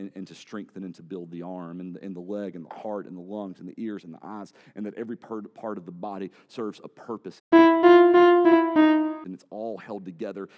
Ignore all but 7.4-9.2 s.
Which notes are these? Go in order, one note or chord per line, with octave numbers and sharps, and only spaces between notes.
E4
F4
F4
E4
D#4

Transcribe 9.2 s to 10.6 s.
and it's all held together,